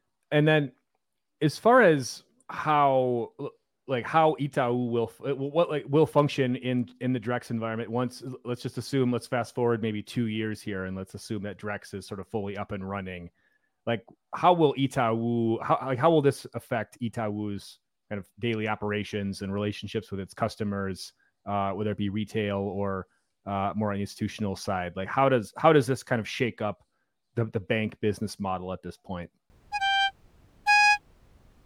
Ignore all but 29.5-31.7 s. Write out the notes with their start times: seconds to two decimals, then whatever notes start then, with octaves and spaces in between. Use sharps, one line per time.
29.72 G#5
29.80 G5
30.67 G#5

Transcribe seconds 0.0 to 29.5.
And then as far as how like how Itaú will what like will function in in the Drex environment once let's just assume let's fast forward maybe 2 years here and let's assume that Drex is sort of fully up and running like how will Itaú how like how will this affect Itaú's kind of daily operations and relationships with its customers, uh, whether it be retail or uh, more on the institutional side? Like how does how does this kind of shake up the, the bank business model at this point,